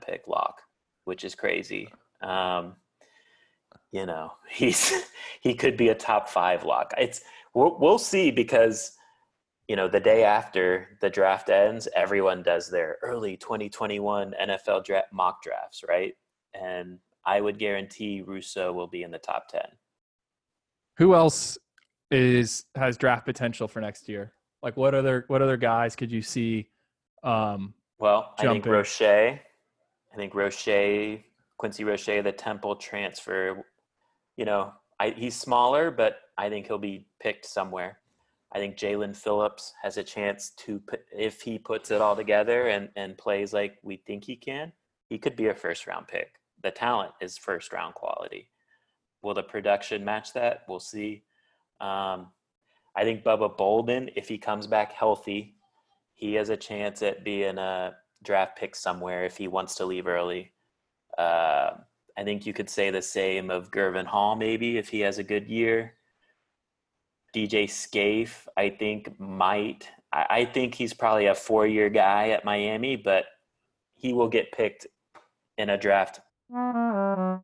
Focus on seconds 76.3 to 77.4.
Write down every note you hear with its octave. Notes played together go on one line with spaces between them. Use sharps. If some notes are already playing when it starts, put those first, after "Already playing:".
B3
A#3
G3
F#3